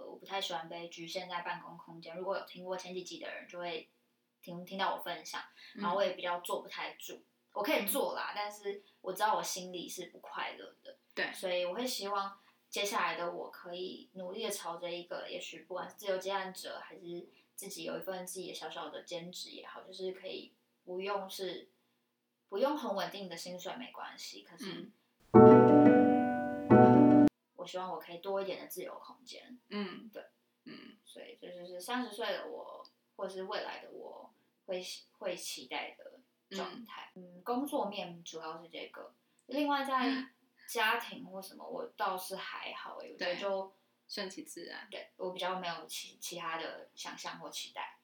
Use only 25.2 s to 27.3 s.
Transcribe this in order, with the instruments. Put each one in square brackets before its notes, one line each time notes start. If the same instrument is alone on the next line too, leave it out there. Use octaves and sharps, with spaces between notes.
[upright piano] B2 A3 F#4 A4
[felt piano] B3
D4
B3
[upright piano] B2 A3 F#4 A4 [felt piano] B3
[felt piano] D4
D4